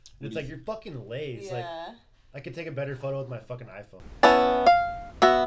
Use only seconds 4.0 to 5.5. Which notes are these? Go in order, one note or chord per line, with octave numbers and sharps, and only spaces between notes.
B3 C#4 E4 B4 A5
F5
B3 F#4 E5